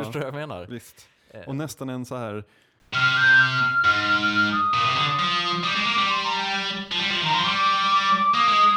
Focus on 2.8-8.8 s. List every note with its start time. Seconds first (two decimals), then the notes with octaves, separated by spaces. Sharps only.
2.94 C3 F6
3.17 G6
3.39 F6
3.84 G#2
4.29 F6
4.52 D#6
4.74 A#2
4.85 C3
4.97 D3
5.19 F3
5.64 G3 D6
5.76 G#3
5.87 A#3 D6
5.98 G3
6.09 C6
6.24 A#5
6.39 G5
6.92 F3
6.99 G3
7.11 F3
7.22 D#3
7.25 A#5
7.33 F3 C6
7.44 G3 D6
8.34 A#3 D#6
8.48 G#3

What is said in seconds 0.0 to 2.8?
förstår du vad jag menar? Visst. Eh. Och nästan en så här,